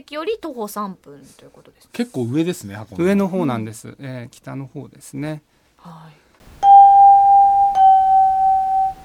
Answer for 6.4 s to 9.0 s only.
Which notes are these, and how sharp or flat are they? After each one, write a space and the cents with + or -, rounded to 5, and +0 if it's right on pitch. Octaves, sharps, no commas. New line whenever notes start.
G5 +25
G5 -35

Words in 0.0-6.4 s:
駅より徒歩3分ということです結構上ですね箱根。上の方なんです、ええ北の方ですね。はい